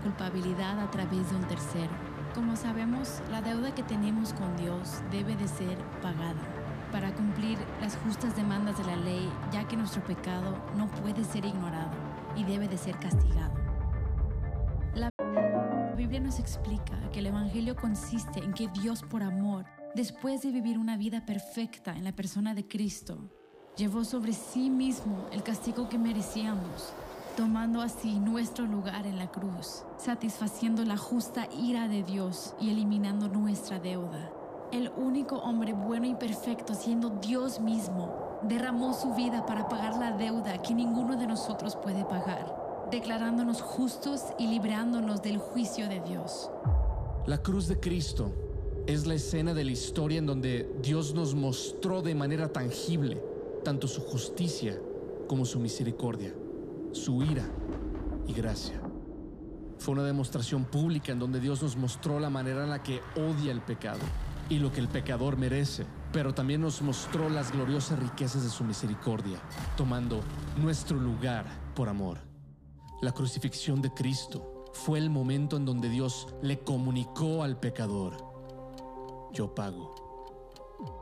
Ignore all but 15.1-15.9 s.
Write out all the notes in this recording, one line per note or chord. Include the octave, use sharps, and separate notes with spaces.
G#3 C#5
A#2 D#5
A#2 F#5
C4 F5